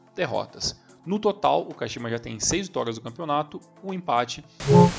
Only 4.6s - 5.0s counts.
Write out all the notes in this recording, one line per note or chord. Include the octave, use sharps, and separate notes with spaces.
A#2 C#3 F3